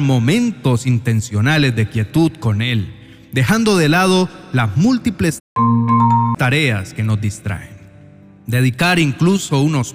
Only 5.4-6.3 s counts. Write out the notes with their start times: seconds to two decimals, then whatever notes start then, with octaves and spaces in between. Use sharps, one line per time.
5.56 A#2 A#3 C6
5.88 A#2 A#3 C6
6.00 A#5
6.11 A#5